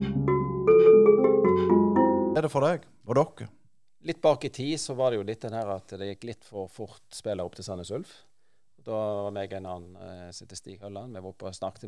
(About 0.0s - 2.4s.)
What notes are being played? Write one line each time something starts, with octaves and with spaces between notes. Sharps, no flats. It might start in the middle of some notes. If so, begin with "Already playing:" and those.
Already playing: C#2 G3
C#3
F#4
F#3
F3 A4
A4
G#3
G#4
C4
G4
F#2 F#4
G#3 F4
C4 E4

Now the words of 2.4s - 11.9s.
er det for deg og dere? Litt bak i tid så var det jo litt den her at det gikk litt for fort spillere opp til Sandnes Ulf. Da var meg en annen eh, som heter Stig Hølland. Vi var oppe og snakket